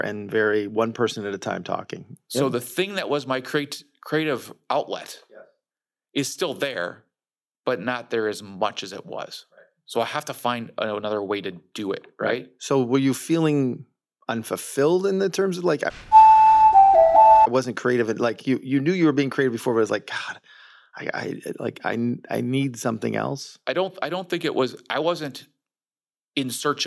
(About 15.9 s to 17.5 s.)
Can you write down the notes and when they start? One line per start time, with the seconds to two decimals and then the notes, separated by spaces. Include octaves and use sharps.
16.13 A5
16.74 G5
16.95 E5
17.16 A5